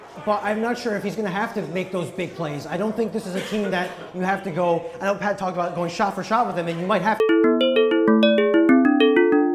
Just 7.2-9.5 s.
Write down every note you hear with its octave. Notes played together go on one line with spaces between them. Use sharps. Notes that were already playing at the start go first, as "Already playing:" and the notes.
Already playing: A4
E4
B3
C5
A4
E4
A3
D5
G#4
E4
C4
D4
A4
F4
D4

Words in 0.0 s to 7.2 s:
but I'm not sure if he's going to have to make those big plays. I don't think this is a team that you have to go. I know Pat talked about going shot for shot with them, and you might have